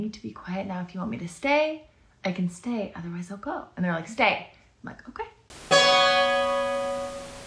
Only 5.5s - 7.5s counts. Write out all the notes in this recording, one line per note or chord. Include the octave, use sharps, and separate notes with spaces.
B3 C#5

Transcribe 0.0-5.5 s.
need to be quiet now. If you want me to stay, I can stay. Otherwise, I'll go. And they're like, stay. I'm like, okay.